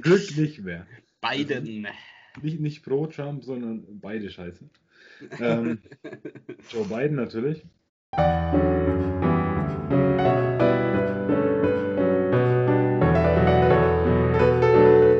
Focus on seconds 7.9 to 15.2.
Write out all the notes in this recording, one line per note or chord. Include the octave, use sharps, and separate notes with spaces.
G5
E2 D5 F#5
D3 F#3 C#4
F#2
E3 G3 B3 E4
D2
C#3 F#3 C#4
F#5
B2 C#5 E5
G3 B3 E4 B4 D5
G2 B4
D3 A3 C#4 A4
G2 B4
F#3 C#4
B2 B4
G3 D4
E2 A4 C#5
E5
B4 D5
B2 F#3
D5 F#5
B4
E2 A4 C#5
B2 F#3 B3
A4
B2 B4
A4
F#3 A3 D4
B4
B4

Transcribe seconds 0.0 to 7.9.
Glück nicht mehr. Biden. Nicht, nicht pro Trump, sondern beide scheiße. Ähm, Joe Biden natürlich.